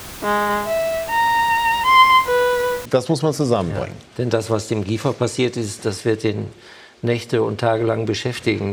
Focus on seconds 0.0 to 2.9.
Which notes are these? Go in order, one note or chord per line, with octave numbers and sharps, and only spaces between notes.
G#3
E5
A#5
C6
B4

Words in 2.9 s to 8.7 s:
Das muss man zusammenbringen. Denn das, was dem Giefer passiert ist, das wird den Nächte und Tage lang beschäftigen.